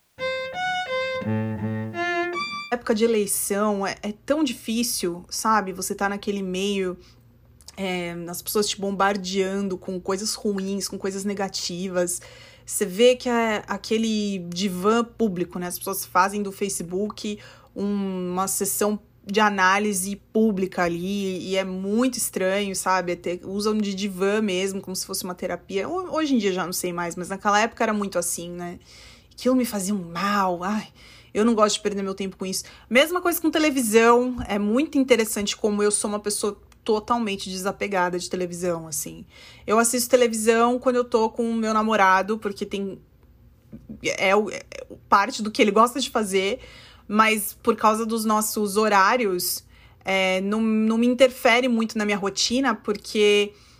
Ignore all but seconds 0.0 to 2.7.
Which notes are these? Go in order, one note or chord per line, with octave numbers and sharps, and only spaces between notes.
C5
F#5
C5
A2
A2
F4
D6